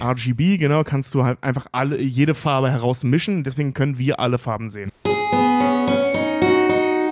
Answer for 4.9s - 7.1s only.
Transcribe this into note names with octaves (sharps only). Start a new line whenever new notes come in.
G#4
B3
C#4
C#4
D#4
F#4
D#4